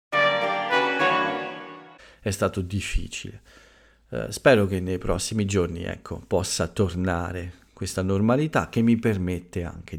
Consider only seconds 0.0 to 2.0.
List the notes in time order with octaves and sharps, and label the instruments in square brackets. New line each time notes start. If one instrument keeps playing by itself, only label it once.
[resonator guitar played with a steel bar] F#2 D3 G3 A#3 [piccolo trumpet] D5
[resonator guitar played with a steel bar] A#3 D4 G4
[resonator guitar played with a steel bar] F#2 C#3 F#3 C#4 F#4 [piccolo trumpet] B4
[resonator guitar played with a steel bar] G2 E3 A#3 D4 F#4 [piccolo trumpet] C#5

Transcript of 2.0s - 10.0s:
è stato difficile. Uh, spero che nei prossimi giorni ecco, possa tornare questa normalità che mi permette anche